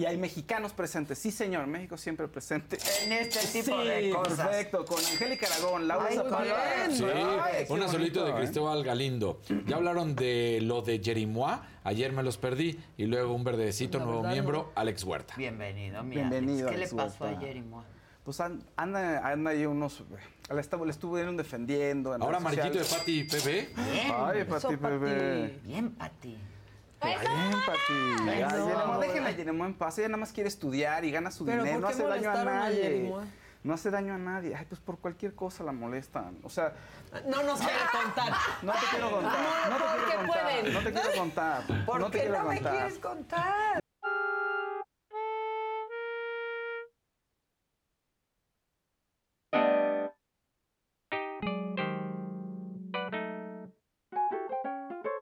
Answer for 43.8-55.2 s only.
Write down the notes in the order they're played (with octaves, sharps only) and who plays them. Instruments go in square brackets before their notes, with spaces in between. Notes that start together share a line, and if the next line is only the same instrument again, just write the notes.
[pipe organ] G4 G#4 [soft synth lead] F6
[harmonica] A4
A#4
[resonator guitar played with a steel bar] G3 A3 B3 D4 A#4 D#5
[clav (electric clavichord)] D#4 G4 D#5
[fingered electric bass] F#3 G#3 [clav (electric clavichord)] G#4 D5
[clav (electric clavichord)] D#3 G4 C5
B4 D5 F#5
A3 D#4
[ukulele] F#4 G#5
E4 F#4 G4 A4
C5 G5
C#4 C#5 G5
F4
A4 C5 C#5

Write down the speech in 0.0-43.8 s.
Y hay mexicanos presentes. Sí, señor, México siempre presente. En este tipo Sí, de cosas. perfecto. Con Angélica Aragón, Laura Zapata. Sí, Ay, una solito de ¿eh? Cristóbal Galindo. Ya hablaron de lo de Jerimois, ayer me los perdí, y luego un verdecito, nuevo verdad, miembro, Alex Huerta. Bienvenido, mi Bienvenido, Alex. ¿Qué le Alex pasó Huerta. ayer y moi? Pues an- anda, anda ahí unos... Le, le estuvieron defendiendo. en Ahora redes Mariquito de. Pati PB. Bien. Ay, Pati. Bien, Pati. Ay, Eso. Yeremo, déjenla a Yeremo en paz. Ella nada más quiere estudiar y gana su Pero dinero. ¿por No hace daño a nadie. No hace daño a nadie. Ay, pues por cualquier cosa la molestan. O sea, No nos quiere contar. no te quiero contar. No, No, te quiero contar. pueden. No te quiero contar. ¿Por no qué no me quieres contar?